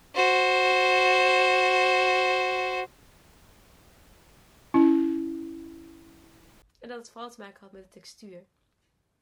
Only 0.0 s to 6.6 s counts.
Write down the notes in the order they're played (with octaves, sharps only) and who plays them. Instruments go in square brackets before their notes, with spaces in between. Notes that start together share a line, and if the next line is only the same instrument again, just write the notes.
[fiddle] F#4 C5
[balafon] C#4 E4